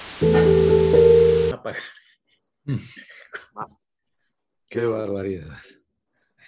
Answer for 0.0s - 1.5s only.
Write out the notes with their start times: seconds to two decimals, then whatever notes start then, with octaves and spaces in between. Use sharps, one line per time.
0.21 E2 E3 A3 A4
0.34 A4
0.45 G4
0.69 A4
0.93 A#4